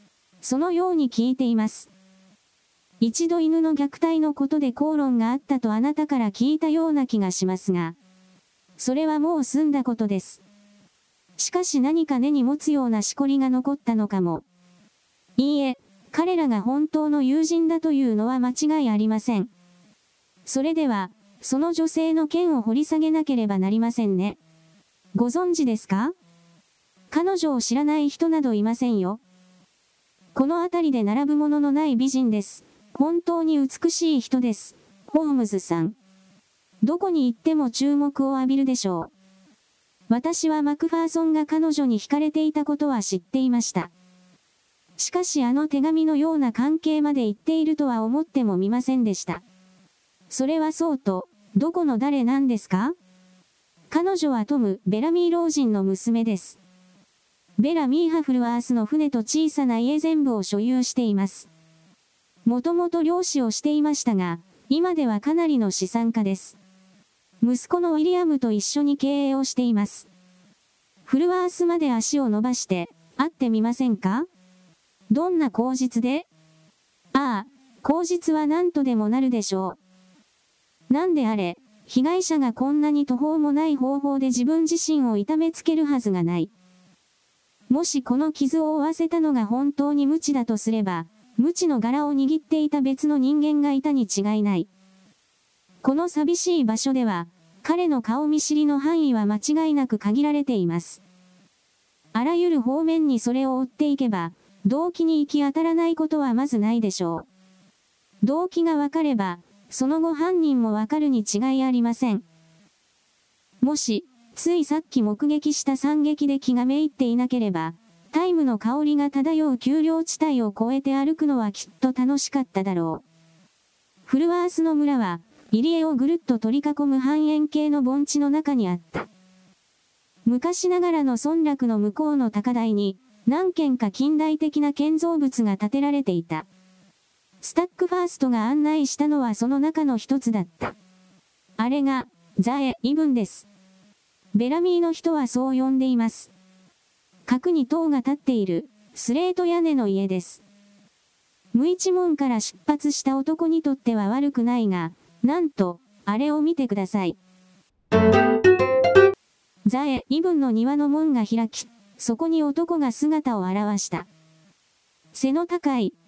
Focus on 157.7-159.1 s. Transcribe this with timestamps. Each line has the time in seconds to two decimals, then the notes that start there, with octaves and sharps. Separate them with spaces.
157.92 F#2 A3
158.12 B3 G4 A4
158.44 F#4
158.59 C4
158.84 F5
158.95 F#4 G4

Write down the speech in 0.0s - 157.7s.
そのように聞いています。一度犬の虐待のことで口論があったとあなたから聞いたような気がしますが、それはもう済んだことです。しかし何か根に持つようなしこりが残ったのかも。いいえ、彼らが本当の友人だというのは間違いありません。それでは、その女性の件を掘り下げなければなりませんね。ご存知ですか？彼女を知らない人などいませんよ。この辺りで並ぶもののない美人です。本当に美しい人です。ホームズさん。どこに行っても注目を浴びるでしょう。私はマクファーソンが彼女に惹かれていたことは知っていました。しかしあの手紙のような関係まで言っているとは思ってもみませんでした。それはそうと、どこの誰なんですか？彼女はトム・ベラミー老人の娘です。ベラミーハフルワースの船と小さな家全部を所有しています。もともと漁師をしていましたが、今ではかなりの資産家です。息子のウィリアムと一緒に経営をしています。フルワースまで足を伸ばして、会ってみませんか？どんな口実で？ああ、口実は何とでもなるでしょう。なんであれ、被害者がこんなに途方もない方法で自分自身を痛めつけるはずがない。もしこの傷を負わせたのが本当に無知だとすれば、無知の柄を握っていた別の人間がいたに違いない。この寂しい場所では、彼の顔見知りの範囲は間違いなく限られています。あらゆる方面にそれを追っていけば、動機に行き当たらないことはまずないでしょう。動機がわかれば、その後犯人もわかるに違いありません。もし、ついさっき目撃した惨劇で気がめいっていなければ、タイムの香りが漂う丘陵地帯を越えて歩くのはきっと楽しかっただろう。フルワースの村は、入り江をぐるっと取り囲む半円形の盆地の中にあった。昔ながらの村落の向こうの高台に、何軒か近代的な建造物が建てられていた。スタックファーストが案内したのはその中の一つだった。あれが、ザエ・イブンです。ベラミーの人はそう呼んでいます。角に塔が立っている、スレート屋根の家です。無一門から出発した男にとっては悪くないが、なんと、あれを見てください。